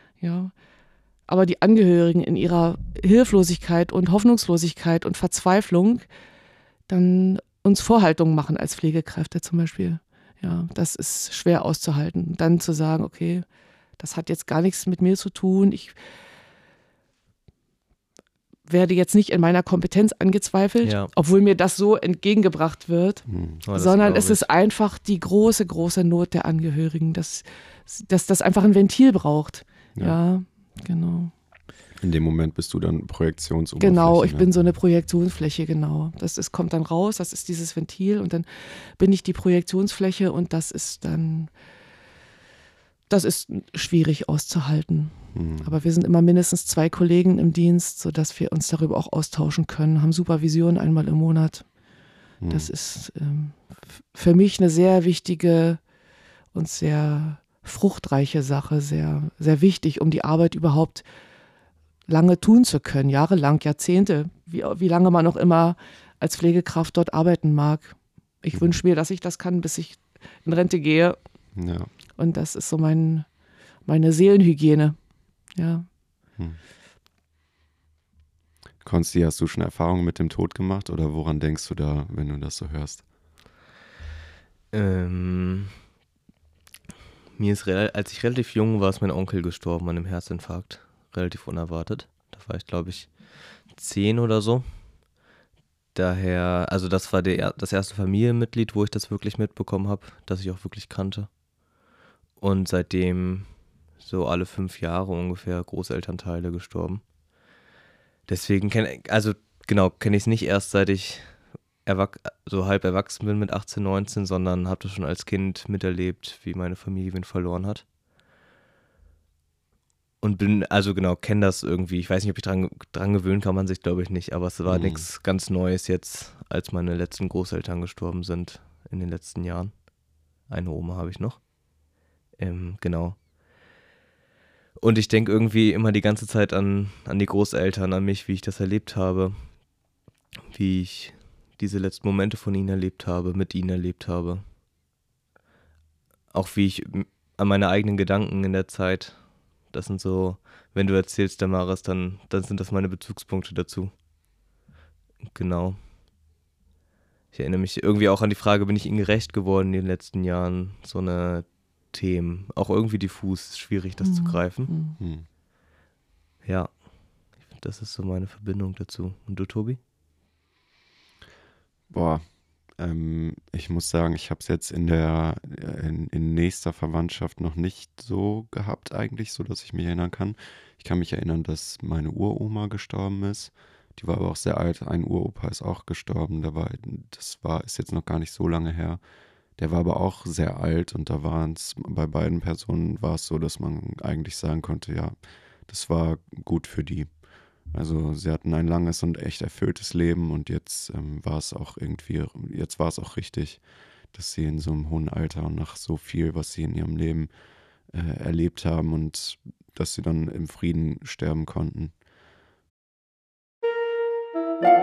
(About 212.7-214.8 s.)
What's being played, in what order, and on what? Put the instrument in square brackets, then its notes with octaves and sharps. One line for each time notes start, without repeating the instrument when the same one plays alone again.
[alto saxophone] A#4
E4
[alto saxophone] F3 [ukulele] D5 F5 F#5